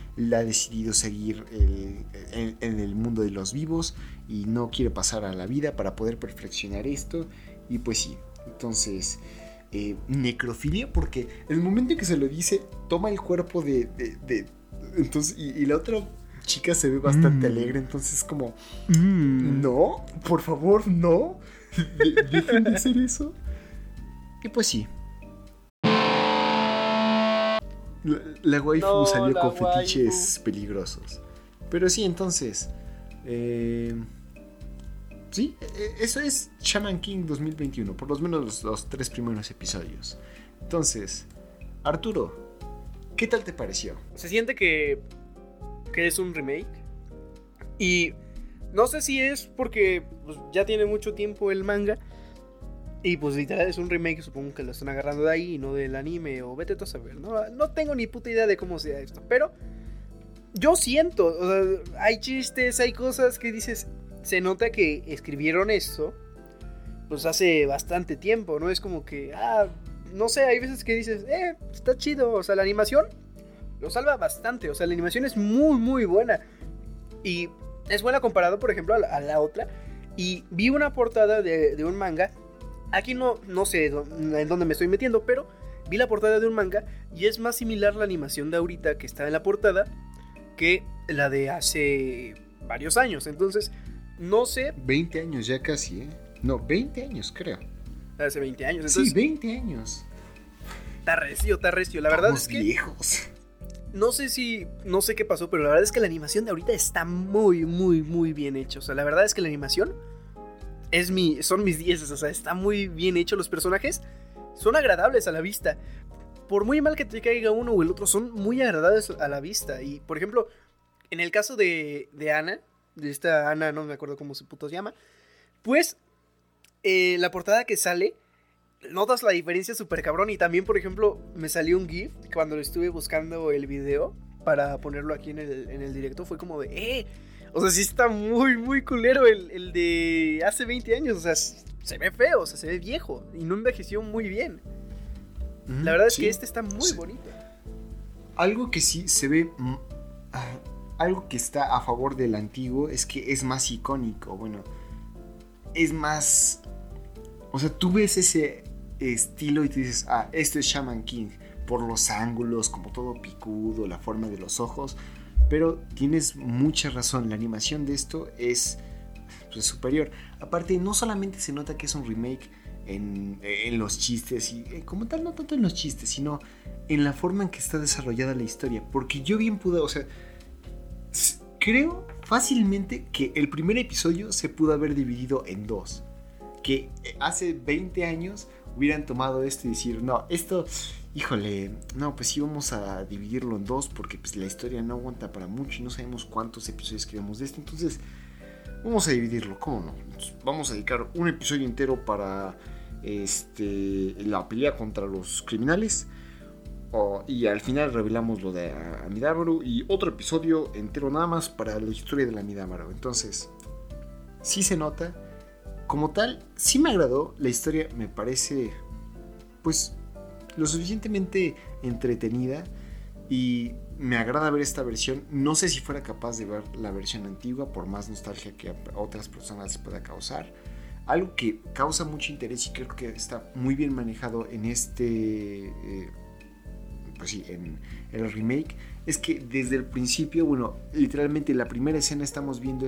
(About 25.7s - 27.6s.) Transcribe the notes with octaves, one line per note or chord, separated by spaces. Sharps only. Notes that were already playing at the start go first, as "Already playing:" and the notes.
A3 C5